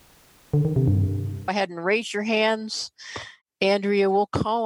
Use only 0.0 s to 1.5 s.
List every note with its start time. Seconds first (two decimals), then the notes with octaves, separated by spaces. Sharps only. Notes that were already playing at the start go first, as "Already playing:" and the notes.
0.54 D3
0.65 D#3
0.76 C3
0.88 G2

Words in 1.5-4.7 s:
ahead and raise your hands, Andrea, we'll call